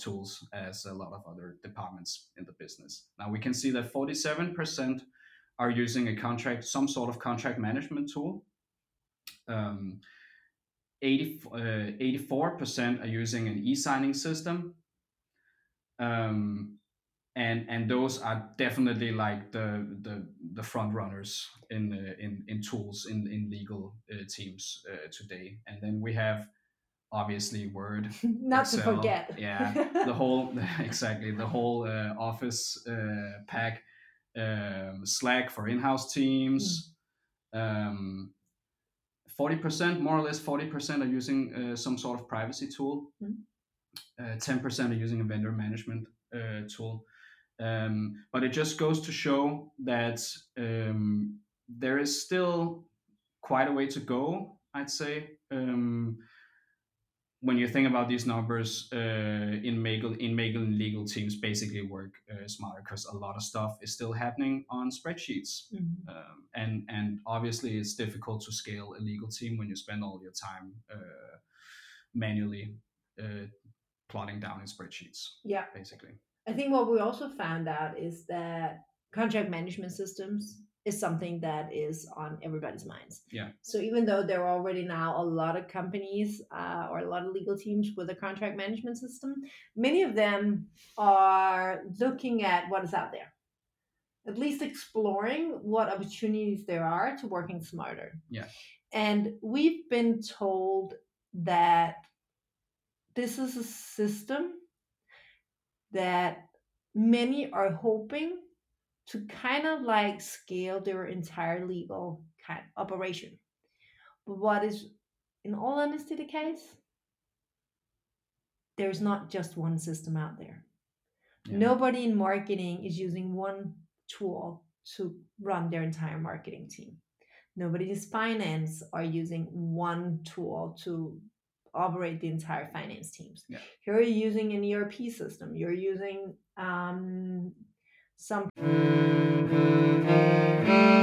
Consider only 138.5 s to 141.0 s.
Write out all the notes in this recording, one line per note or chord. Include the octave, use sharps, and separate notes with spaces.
D3 E3
D3 E3
D#3 F3
G3 A3